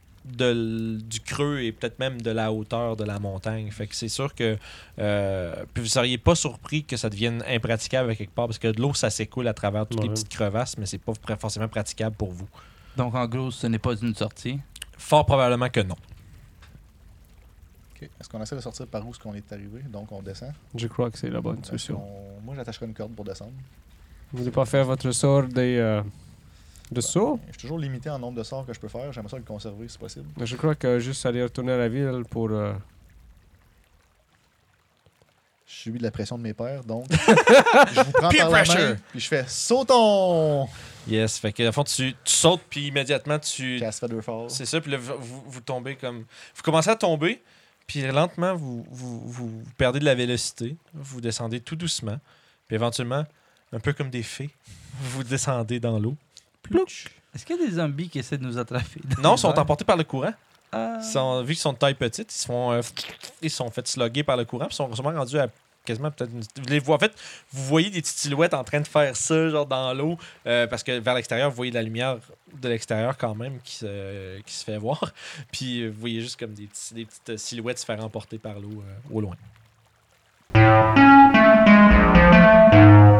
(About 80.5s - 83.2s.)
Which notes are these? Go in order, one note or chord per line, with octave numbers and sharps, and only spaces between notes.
A2
C#4
A3
G#3
A#1
F3
A3
G#2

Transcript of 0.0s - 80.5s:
de du creux et peut-être même de la hauteur de la montagne. Fait que c'est sûr que euh, puis vous seriez pas surpris que ça devienne impraticable à quelque part parce que de l'eau ça s'écoule à travers toutes les petites crevasses, mais c'est pas forcément praticable pour vous. Donc, en gros, ce n'est pas une sortie? Fort probablement que non. Est-ce qu'on essaie de sortir par où est-ce qu'on est arrivé? Donc on descend? Je crois que c'est la bonne solution. Moi j'attacherai une corde pour descendre. Vous voulez pas faire votre sort des, euh, de saut Je suis toujours limité en nombre de sorts que je peux faire. J'aimerais ça le conserver si possible. Je crois que juste aller retourner à la ville pour. euh, Je subis de la pression de mes pères, donc je vous prends Peer par la pressure. main, puis je fais sautons. Yes, fait que à fond tu, tu sautes puis immédiatement tu Cast Featherfall. c'est ça puis là, vous, vous tombez comme vous commencez à tomber puis lentement vous, vous, vous perdez de la vélocité, vous descendez tout doucement puis éventuellement un peu comme des fées, vous descendez dans l'eau. Est-ce qu'il y a des zombies qui essaient de nous attraper? Non, ils sont emportés par le courant. Ils sont- vu qu'ils sont de taille petite, ils se font euh, ils sont fait slugger par le courant, puis ils sont sûrement rendus à quasiment peut-être une- vous les voyez- en fait vous voyez des petites silhouettes en train de faire ça genre dans l'eau euh, parce que vers l'extérieur vous voyez de la lumière de l'extérieur quand même qui se, qui se fait voir puis euh, vous voyez juste comme des, petits- des petites silhouettes se faire emporter par l'eau euh, au loin